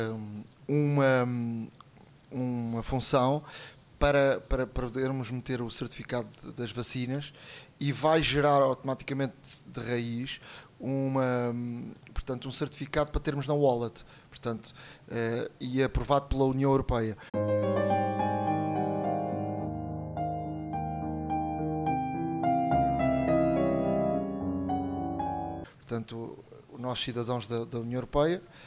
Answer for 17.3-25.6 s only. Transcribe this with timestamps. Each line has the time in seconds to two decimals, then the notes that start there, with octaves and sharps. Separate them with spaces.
17.34 G#2 C5
17.48 C5
17.62 G3 C#5
17.76 D5
17.90 G#2 G5
18.19 G#2 G#5
18.47 D#3 G5
18.75 G3 F#5
19.04 D#3 F5
19.32 G#2
19.60 D#2
19.88 D#3
20.17 D#3 F5
20.45 D#3
20.73 D#2 G5
21.02 D#2
21.30 D#3 G5
21.58 D#3
21.86 C3 G5
22.14 E3
22.43 C3 F5
22.71 C#2 F5
22.99 C3 E5
23.28 E3 D#5
23.56 G3 C#5
23.84 G3
24.13 C#3
24.40 F#2
24.69 C#3 F#5
24.97 E3
25.19 G#5
25.25 E3 G5